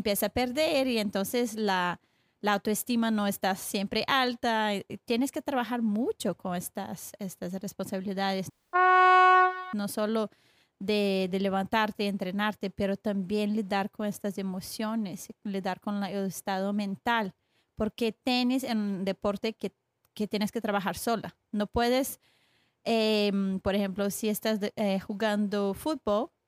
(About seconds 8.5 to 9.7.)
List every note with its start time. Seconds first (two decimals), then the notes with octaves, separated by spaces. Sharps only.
8.75 F#4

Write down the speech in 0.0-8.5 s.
empiezas a perder y entonces la, la autoestima no está siempre alta. y Tienes que trabajar mucho con estas, estas responsabilidades,